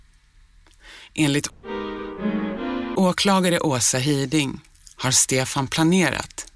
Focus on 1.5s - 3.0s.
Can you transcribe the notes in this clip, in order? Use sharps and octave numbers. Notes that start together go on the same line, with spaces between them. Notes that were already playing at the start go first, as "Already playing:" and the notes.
G#3 B3 D#4 G4 A#4
D#3 F#3 G#3 A3 C#4
A#3 C4 D4 F4 A#4 B4